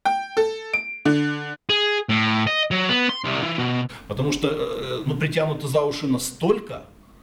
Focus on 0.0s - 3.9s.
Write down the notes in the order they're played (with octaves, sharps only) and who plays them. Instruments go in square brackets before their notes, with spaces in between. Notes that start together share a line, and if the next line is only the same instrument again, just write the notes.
[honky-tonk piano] G5
A4
D7
D3
[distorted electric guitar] G#4
A2
D#5
F#3
B3
C6
C2
E3
B2